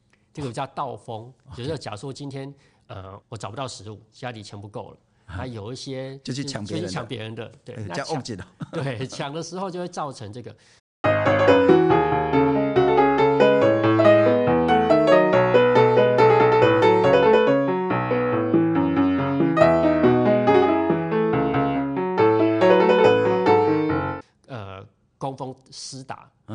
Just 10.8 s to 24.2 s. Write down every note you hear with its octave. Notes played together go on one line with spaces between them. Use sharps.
G#1 D#5
G#1 C#5
C#5
F#2 B4
E3 F#4
D#2 G#4
D#2
C#3 A4
G#3
C#2 F#4
A4
C#4 G#4
C#3 A4
G#3 B4
A2 C#5
A2
E5
G#3 D#5
B3
E2
A3 F#5
D#3 E5
C#5
F#3 D#5
B1 C#5
B3 B4
B2 A4
G#3 B4
B1 A4
G#4
B1 A4
A4
A2 B4
F#3 A4
C#2 C#5
B4
A3 A4
B4
C#3 C#5
F#3
B1
B3
A2
E3
F#2
F#2
C#3
E3
D#5
E2 E5
D#4
B2 F#4
G#3
F#2 G#4
F#4
G#4
E4
E3
A3
C#2
C#2
C#3
F#3
A2 A4
E4
F#3 C#5
B4
A3 A4
B4
A4
A1 B4
F#3
G#2 A4
D#3
F#1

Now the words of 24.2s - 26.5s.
呃工蜂厮打，